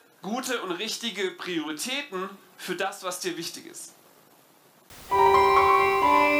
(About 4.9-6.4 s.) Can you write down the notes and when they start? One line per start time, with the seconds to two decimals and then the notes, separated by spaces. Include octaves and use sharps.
5.11 G4 B5
5.19 A#5
5.26 B5
5.34 C6
5.56 C#6
5.80 C6
6.02 D4 B5